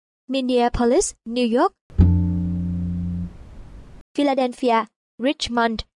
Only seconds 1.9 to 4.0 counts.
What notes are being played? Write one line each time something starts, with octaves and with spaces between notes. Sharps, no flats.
F2 D4